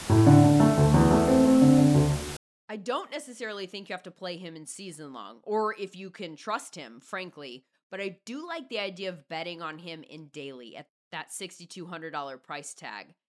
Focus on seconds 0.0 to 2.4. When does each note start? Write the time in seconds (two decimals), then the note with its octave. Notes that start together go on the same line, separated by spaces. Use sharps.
0.09 A2
0.26 D3
0.43 D3
0.60 A3
0.77 D2
0.94 E2
1.11 A3
1.27 C4
1.45 C4
1.61 D3
1.78 D3
1.94 D2